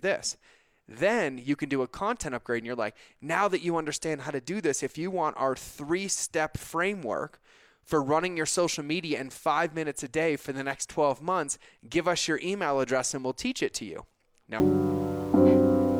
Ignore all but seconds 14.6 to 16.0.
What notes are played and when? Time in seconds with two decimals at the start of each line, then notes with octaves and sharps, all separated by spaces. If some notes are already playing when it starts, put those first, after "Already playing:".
Already playing: G2 D3 F#3
15.34 G2 F#3 C4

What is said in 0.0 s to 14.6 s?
this. Then you can do a content upgrade and you're like, now that you understand how to do this, if you want our three step framework for running your social media in five minutes a day for the next 12 months, give us your email address and we'll teach it to you. Now,